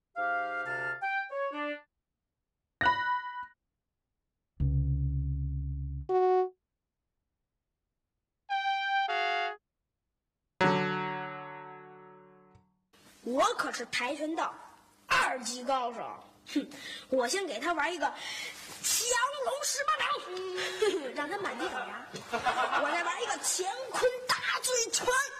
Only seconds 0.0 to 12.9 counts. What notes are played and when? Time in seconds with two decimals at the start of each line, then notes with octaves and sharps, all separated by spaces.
0.16 G#2 G4 F5
0.66 D2 C3 F5 A5 F6
1.03 G5
1.31 C#5
1.53 D4
2.81 B5 F#6 A#6
4.60 C#2 C3
6.09 F#4
8.51 G5
9.09 F#4 G#4 F5
10.61 D3 F#3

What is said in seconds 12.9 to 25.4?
我可是跆拳道二级高手。哼，我先给他玩一个降龙十八掌，让他满地找牙。我再玩一个乾坤大醉拳，